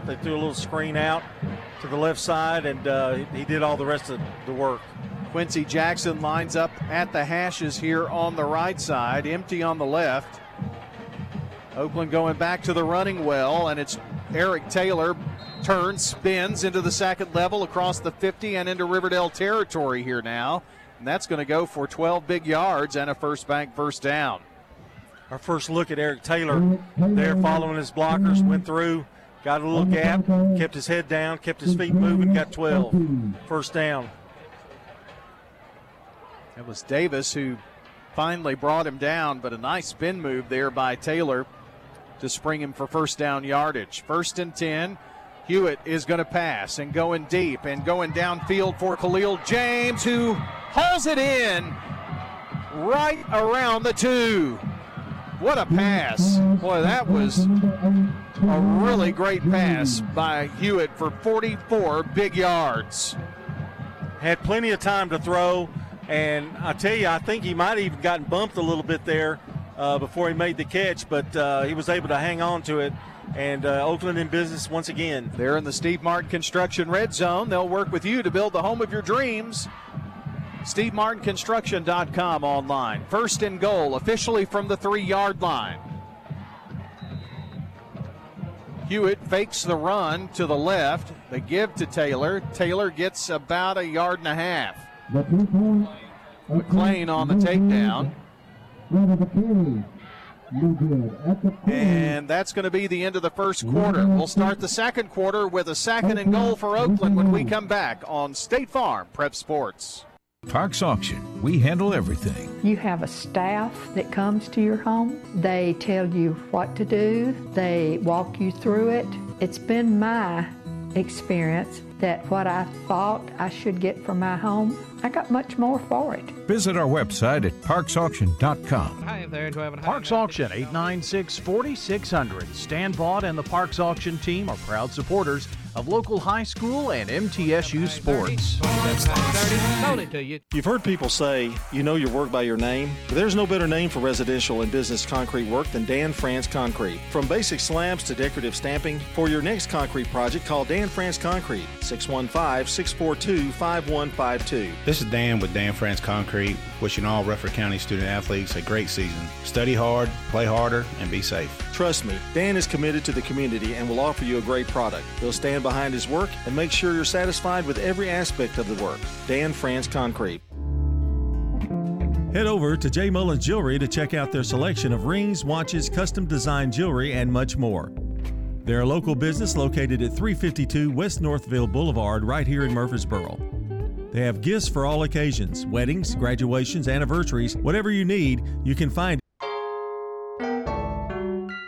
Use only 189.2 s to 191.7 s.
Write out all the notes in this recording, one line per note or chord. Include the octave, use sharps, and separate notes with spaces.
G#4 C#5 F5 A#5 C6
B3 A#4 E5 G5
G#1 C#2 D5 E5 A5 C#6
G3 F#4
F6 B6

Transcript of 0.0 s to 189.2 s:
They threw a little screen out to the left side, and uh, he did all the rest of the work. Quincy Jackson lines up at the hashes here on the right side, empty on the left. Oakland going back to the running well, and it's Eric Taylor turns, spins into the second level across the 50 and into Riverdale territory here now. And that's going to go for 12 big yards and a first bank first down. Our first look at Eric Taylor there following his blockers, went through, got a little gap, kept his head down, kept his feet moving, got 12. First down. It was Davis who finally brought him down, but a nice spin move there by Taylor to spring him for first down yardage. First and 10. Hewitt is going to pass and going deep and going downfield for Khalil James, who hauls it in right around the two. What a pass. Boy, that was a really great pass by Hewitt for 44 big yards. Had plenty of time to throw, and I tell you, I think he might have even gotten bumped a little bit there uh, before he made the catch, but uh, he was able to hang on to it. And uh, Oakland in business once again. They're in the Steve Martin Construction Red Zone. They'll work with you to build the home of your dreams. SteveMartinConstruction.com online. First and goal, officially from the three yard line. Hewitt fakes the run to the left. They give to Taylor. Taylor gets about a yard and a half. McLean on the takedown. And that's going to be the end of the first quarter. We'll start the second quarter with a second and goal for Oakland when we come back on State Farm Prep Sports. Parks Auction. We handle everything. You have a staff that comes to your home. They tell you what to do, they walk you through it. It's been my experience that what I thought I should get for my home, I got much more for it. Visit our website at parksauction.com. Hi there, do I have a Parks Auction 896 4600. Stan Vaught and the Parks Auction team are proud supporters of local high school and MTSU sports. You've heard people say you know your work by your name, but there's no better name for residential and business concrete work than Dan France Concrete. From basic slabs to decorative stamping, for your next concrete project, call Dan France Concrete 615 642 5152. This is Dan with Dan France Concrete, wishing all Rutherford County student athletes a great season. Study hard, play harder, and be safe. Trust me, Dan is committed to the community and will offer you a great product. He'll stand behind his work and make sure you're satisfied with every aspect of the work. Dan France Concrete. Head over to J. Mullins Jewelry to check out their selection of rings, watches, custom designed jewelry, and much more. They're a local business located at 352 West Northfield Boulevard right here in Murfreesboro. They have gifts for all occasions weddings, graduations, anniversaries, whatever you need, you can find